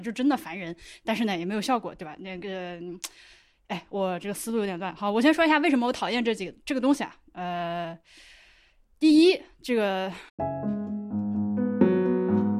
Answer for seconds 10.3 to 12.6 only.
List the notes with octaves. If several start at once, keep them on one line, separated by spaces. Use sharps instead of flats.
F#1 E5 G#5
G#3
G#3
G#2
G#2
B3
F#3
B3
G#2